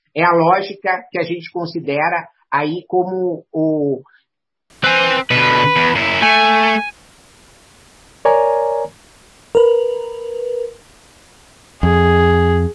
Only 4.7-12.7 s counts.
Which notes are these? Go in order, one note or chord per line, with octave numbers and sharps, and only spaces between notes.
C4 B4 G#5
B2 D3 B4
E2
F#2 E4
A3 G#5
A#4 C#5 D5 G#5 A#5
A#4 B4
F2 G#4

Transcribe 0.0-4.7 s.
é a lógica que a gente considera aí como o